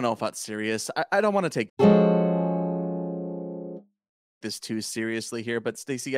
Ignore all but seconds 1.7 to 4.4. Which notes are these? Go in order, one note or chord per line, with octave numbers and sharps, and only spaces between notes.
F3 G#3 C#4 F#4 G#4 A4